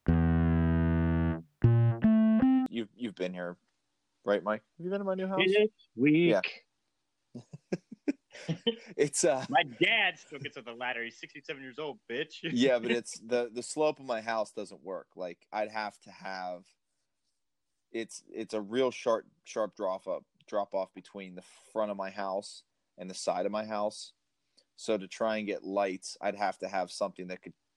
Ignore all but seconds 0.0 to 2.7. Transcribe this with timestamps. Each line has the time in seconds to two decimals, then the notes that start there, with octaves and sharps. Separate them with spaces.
0.08 E2
1.64 A#2
2.04 A3
2.42 C4